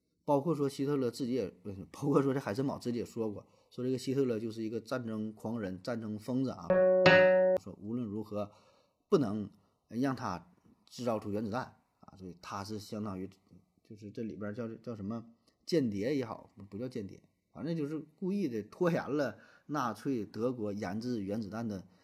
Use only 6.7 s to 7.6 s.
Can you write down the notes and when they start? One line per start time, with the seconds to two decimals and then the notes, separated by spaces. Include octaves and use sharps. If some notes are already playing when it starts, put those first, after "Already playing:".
Already playing: F#3
7.06 F#3